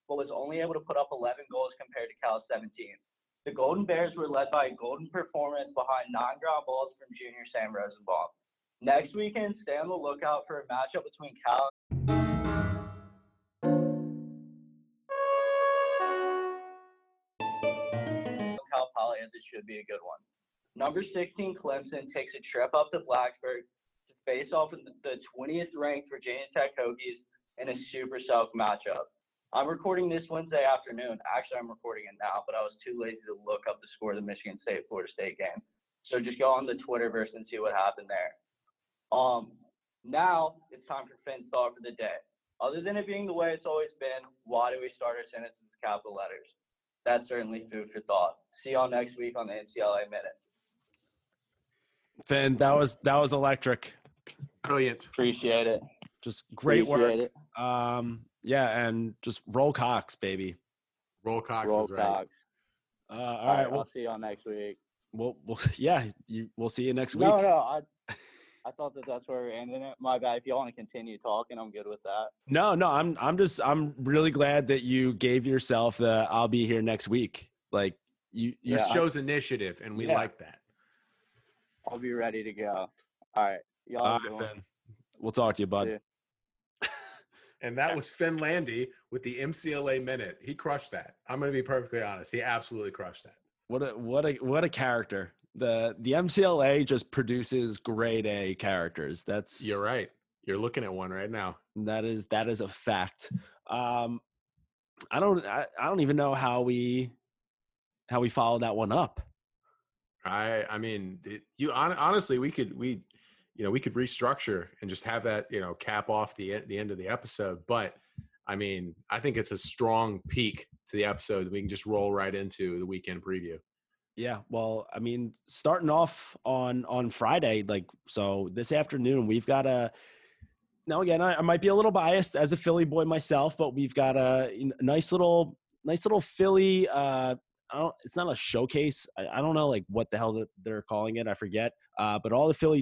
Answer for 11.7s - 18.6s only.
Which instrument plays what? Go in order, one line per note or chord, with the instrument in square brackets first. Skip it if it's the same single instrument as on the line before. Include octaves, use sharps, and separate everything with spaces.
[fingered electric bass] E1 C3
[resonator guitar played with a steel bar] A3 D#4 G#4
[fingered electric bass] B1 E2 E3
[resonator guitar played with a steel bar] G#2 G3 G#3
[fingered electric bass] G2 [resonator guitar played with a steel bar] E3
[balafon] D#3 A#3 D4 F4 C5 C#5
[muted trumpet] C#5
F#4
[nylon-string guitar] A5
D5
A#2
D#4
B3
G#3